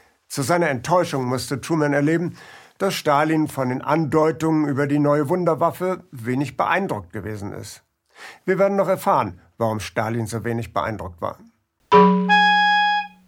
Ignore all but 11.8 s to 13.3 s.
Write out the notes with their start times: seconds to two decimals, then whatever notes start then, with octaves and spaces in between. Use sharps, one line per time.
11.92 F#3 G#4 B5
12.29 G#5